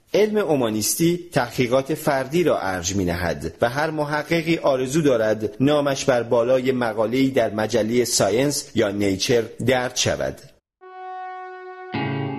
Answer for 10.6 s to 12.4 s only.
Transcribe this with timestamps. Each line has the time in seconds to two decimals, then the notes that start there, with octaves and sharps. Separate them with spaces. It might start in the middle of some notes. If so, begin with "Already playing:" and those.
10.83 F#4
11.94 A2 C#3 G4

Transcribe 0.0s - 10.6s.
علم اومانیستی تحقیقات فردی را ارج می نهد و هر محققی آرزو دارد نامش بر بالای مقاله‌ای در مجله ساینس یا نیچر درج شود.